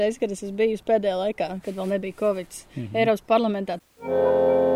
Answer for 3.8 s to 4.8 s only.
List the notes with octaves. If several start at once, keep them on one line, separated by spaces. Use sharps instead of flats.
F2 C#3 F3 A3 C4 A#4
B4
A#4